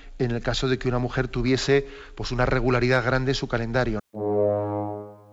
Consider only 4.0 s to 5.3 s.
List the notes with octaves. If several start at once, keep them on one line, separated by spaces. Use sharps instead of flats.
G#2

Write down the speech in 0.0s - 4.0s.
en el caso de que una mujer tuviese pues, una regularidad grande en su calendario,